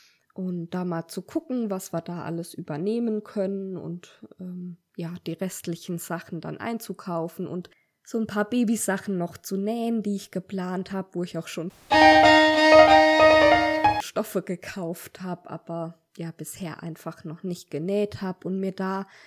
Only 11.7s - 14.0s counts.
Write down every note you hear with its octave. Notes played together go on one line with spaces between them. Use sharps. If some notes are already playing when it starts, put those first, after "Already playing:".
D#4 G#5
G5
G5
D#4 F5
D#4
D#5
F5
D#4 G5
D#5
D#5
D5
F5
G#5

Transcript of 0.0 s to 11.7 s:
Und da mal zu gucken, was wir da alles übernehmen können und ähm, ja, die restlichen Sachen dann einzukaufen und so ein paar Babysachen noch zu nähen, die ich geplant habe, wo ich auch schon